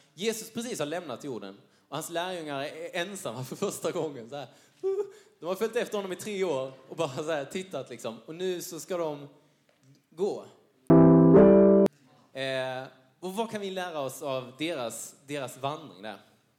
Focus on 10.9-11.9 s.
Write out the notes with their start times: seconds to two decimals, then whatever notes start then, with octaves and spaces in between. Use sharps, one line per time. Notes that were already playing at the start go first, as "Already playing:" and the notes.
Already playing: E3 C4 E4 G4 E5
11.34 G3 E4 A4 D5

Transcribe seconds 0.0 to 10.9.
Jesus precis har lämnat jorden och hans lärjungar är ensamma för första gången. Så här. De har följt efter honom i tre år och bara så här, tittat liksom. Och nu så ska de gå.